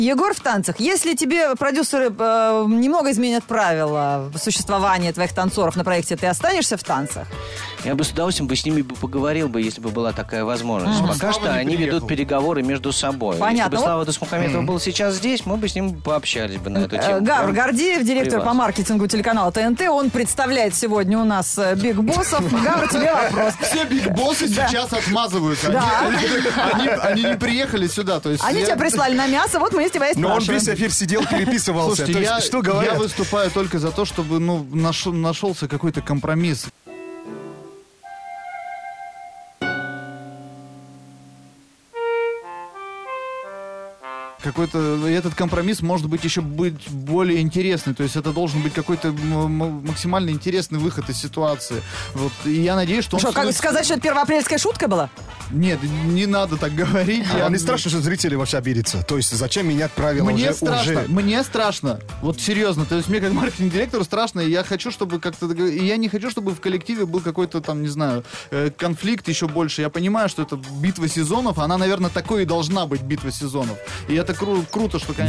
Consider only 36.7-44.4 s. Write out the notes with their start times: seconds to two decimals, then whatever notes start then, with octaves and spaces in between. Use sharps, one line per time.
36.87 E4 F#4 E5
37.25 D3 F3 A3 G4
38.03 F5 G5
39.62 C2 C#4 F#5
41.94 A#4
42.43 F3
42.73 G4
43.06 C5
43.43 G3
44.02 C3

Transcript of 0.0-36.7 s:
Егор в танцах. Если тебе продюсеры э, немного изменят правила существования твоих танцоров на проекте, ты останешься в танцах? Я бы с удовольствием бы с ними бы поговорил бы, если бы была такая возможность. Пока Слава что они приехал. ведут переговоры между собой. Понятно. Если бы Слава Дусмухаметов был сейчас здесь, мы бы с ним пообщались бы на эту Э, тему. Гавр Прям Гордеев, директор по маркетингу телеканала ТНТ, он представляет сегодня у нас э, Биг Боссов. Гавр, тебе вопрос. Все биг-боссы сейчас отмазываются. Они- Да. Они, они не приехали сюда. То есть Они я- тебя прислали на мясо, вот мы с тебя и Но он весь эфир сидел, переписывался. Я, что я говорят? выступаю только за то, чтобы ну, нашел- нашелся какой-то компромисс.